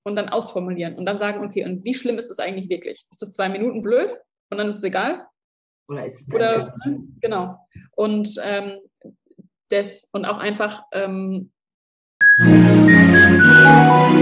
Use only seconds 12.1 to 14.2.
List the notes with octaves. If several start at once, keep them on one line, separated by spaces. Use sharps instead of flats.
G#6
A#2 F3 G#3 D#4
F#2 F3 G#3 C#4 F4 A#6
G#6
D#3 A#3 C#4 F#4 B4 F#6
F#6
G#5
F#5
D#3 F#3 B3 F4 B4 B5